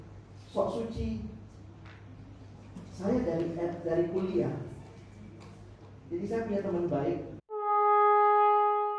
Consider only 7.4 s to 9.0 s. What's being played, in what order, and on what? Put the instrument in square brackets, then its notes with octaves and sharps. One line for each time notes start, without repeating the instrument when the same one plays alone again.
[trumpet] G#4